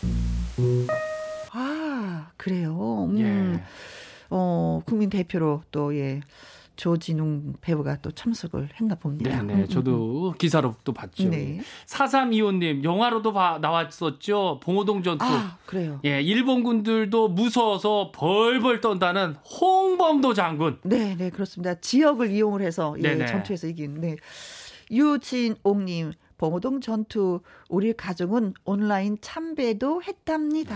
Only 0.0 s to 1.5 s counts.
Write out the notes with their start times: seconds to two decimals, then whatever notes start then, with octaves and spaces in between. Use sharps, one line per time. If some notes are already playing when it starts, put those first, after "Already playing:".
0.03 A#1
0.58 B2
0.89 D#5